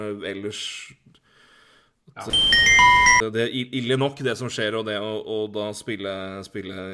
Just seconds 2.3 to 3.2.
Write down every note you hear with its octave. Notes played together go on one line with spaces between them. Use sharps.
G7
A#6
C7
B5
B6